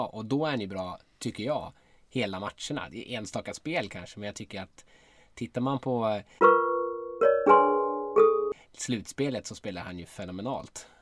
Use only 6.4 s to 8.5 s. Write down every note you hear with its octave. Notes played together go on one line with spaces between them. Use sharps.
F4 A#4 B4 C#6
A#4 C#5 D5
D4 G#4 B4 G#5 C6
G#4 A4 D#6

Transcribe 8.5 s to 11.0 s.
slutspelet så spelar han ju fenomenalt.